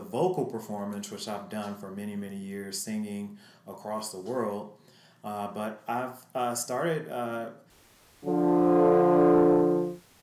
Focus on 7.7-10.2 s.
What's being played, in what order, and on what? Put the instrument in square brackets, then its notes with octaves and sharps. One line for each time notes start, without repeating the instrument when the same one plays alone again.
[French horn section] D3 F3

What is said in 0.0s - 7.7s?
vocal performance, which I've done for many, many years, singing across the world. Uh, but I've uh, started uh,